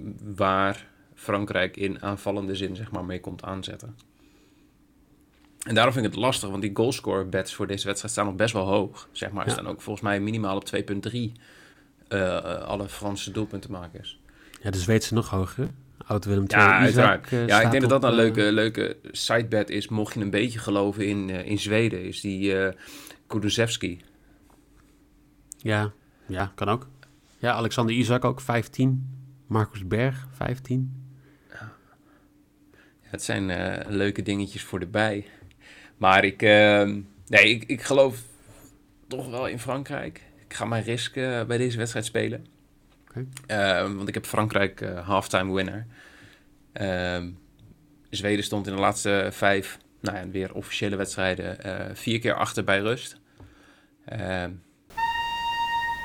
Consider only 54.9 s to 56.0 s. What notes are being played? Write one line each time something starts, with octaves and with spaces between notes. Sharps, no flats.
A#5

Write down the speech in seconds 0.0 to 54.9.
waar Frankrijk in aanvallende zin zeg maar, mee komt aanzetten. En daarom vind ik het lastig, want die goalscore bets voor deze wedstrijd staan nog best wel hoog. Zeg maar, ja. staan ook volgens mij minimaal op 2,3 uh, alle Franse doelpuntenmakers. Ja, de Zweedse nog hoger. Oud Willem II. Ja, uiteraard. Uh, ja, ik denk dat dat een uh, leuke, leuke sidebet is, mocht je een beetje geloven in, uh, in Zweden, is die uh, Kulusevski. Ja, ja, kan ook. Ja, Alexander Isaac ook 15. Marcus Berg 15. Ja. ja het zijn leuke dingetjes voor de bij. Maar ik, uh, nee, ik, ik geloof toch wel in Frankrijk. Ik ga mijn risk uh, bij deze wedstrijd spelen. Okay. want ik heb Frankrijk uh, halftime winner. Ehm, Zweden stond in de laatste vijf, nou ja, weer officiële wedstrijden, vier keer achter bij rust. Ehm,